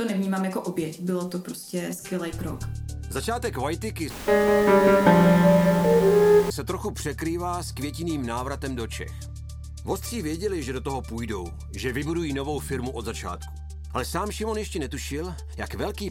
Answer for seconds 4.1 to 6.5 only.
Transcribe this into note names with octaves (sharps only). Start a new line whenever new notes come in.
G#3 D5
G#3
G3
G3
F3
A#4
G4
G#4